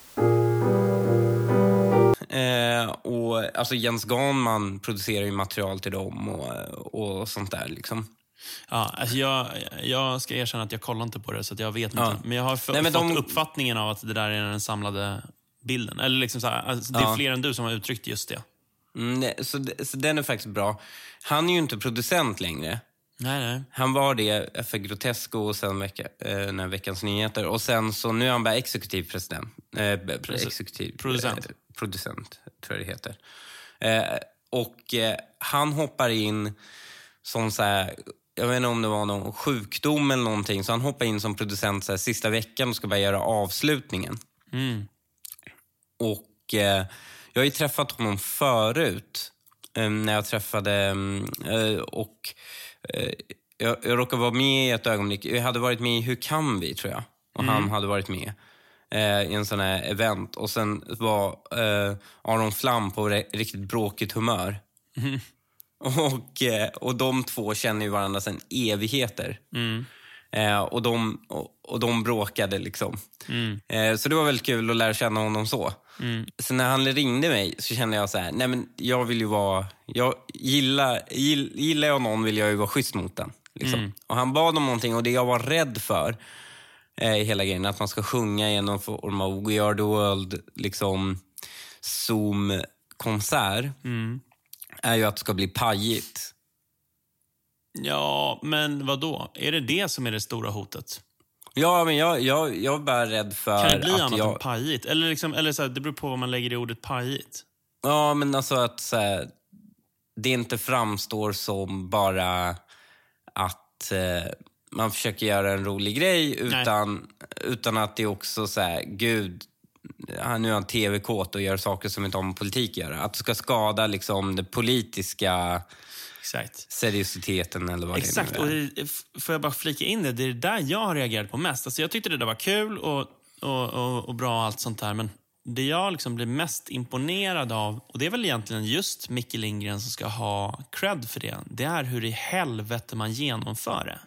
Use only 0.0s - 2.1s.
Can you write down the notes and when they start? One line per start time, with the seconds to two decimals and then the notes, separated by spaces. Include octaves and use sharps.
0.17 A#2 G#4
0.61 G3 B3
1.05 A#2
1.48 G3 B3
1.91 A#2 G4 A#4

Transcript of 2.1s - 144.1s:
Eh, och, alltså Jens Ganman producerar ju material till dem och, och sånt där. Liksom. Ja, alltså jag, jag ska erkänna att jag kollar inte på det, så jag vet inte. Ja. Men jag har Nej, men fått de- uppfattningen av att det där är den samlade bilden. Eller liksom så här, alltså, det är Ja. fler än du som har uttryckt just det. Mm, så, så den är faktiskt bra. Han är ju inte producent längre. Nej, nej. Han var det för Grotesco och sen vecka, eh, när Veckans Nyheter. Och sen så nu är han bara exekutiv president. Eh, b- exekutiv, producent. Eh, producent, tror jag det heter. Eh, och eh, han hoppar in som så här, jag vet inte om det var någon sjukdom eller någonting, så han hoppar in som producent så här, sista veckan och ska bara göra avslutningen. Mm. Och eh, jag har ju träffat honom förut. Eh, när jag träffade... mm, Eh, och eh, jag, jag råkade vara med i ett ögonblick. Jag hade varit med i Hur kan vi, tror jag. Och han hade varit med eh, i en sån här event. Och sen var eh, Aron Flam på riktigt bråkigt humör. Och, eh, och de två känner ju varandra sedan evigheter. Eh, och, de, och, och de bråkade liksom. Eh, så det var väldigt kul att lära känna honom så. Så när han ringde mig så kände jag så här, nej men jag vill ju vara, jag gillar, gill, gillar jag någon vill jag ju vara schysst mot den. Liksom. Och han bad om någonting och det jag var rädd för eh, i hela grejen, att man ska sjunga i någon form av We Are The World, liksom Zoom-konsert, är ju att det ska bli pajigt. Ja, men vad då? Är det det som är det stora hotet? Ja, men jag, jag, jag är bara rädd för Kan det bli att annat jag... än pajigt? Eller, liksom, eller så här, det beror på vad man lägger i ordet pajigt. Ja, men alltså att så här, det inte framstår som bara att eh, man försöker göra en rolig grej, utan, utan att det också så här, gud, han nu är han tv-kåt och gör saker som inte har med politik att göra. Att det ska skada liksom det politiska Exakt. seriositeten eller vad Exakt. det Och nu är. f- får jag bara flika in det, det är det där jag har reagerat på mest. Alltså jag tyckte det där var kul och, och, och, och bra och allt sånt där, men det jag liksom blev mest imponerad av, och det är väl egentligen just Micke Lindgren som ska ha cred för det, det är hur i helvete man genomför det.